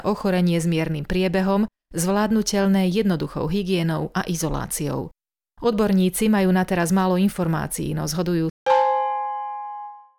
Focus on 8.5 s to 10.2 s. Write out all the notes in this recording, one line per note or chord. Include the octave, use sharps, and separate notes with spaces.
C5 G#5 A5 C6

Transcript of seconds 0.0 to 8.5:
ochorenie s miernym priebehom, zvládnutelné jednoduchou hygienou a izoláciou. Odborníci majú na teraz málo informácií, no zhodujú